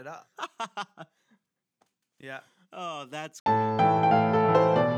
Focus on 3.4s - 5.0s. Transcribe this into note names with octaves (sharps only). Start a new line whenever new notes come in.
A2 A5
E3 A3 G5
G5
A2 F5
A4
E3 A3
C5
B2 D5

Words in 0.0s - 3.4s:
it up. yeah, Oh, that's